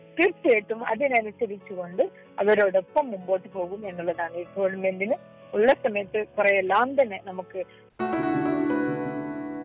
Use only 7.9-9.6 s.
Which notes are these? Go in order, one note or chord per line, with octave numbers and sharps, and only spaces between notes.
A3 F#4
D3 E4
F#4
D3
E4
D4
A3 B4
D3
D3